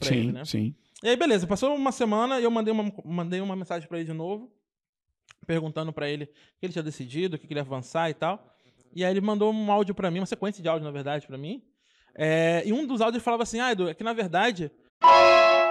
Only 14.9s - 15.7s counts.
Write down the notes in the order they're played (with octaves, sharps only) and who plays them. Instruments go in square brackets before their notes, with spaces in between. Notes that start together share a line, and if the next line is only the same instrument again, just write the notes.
[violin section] F4 C#5 G#5 [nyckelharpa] E5 [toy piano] B5 C#6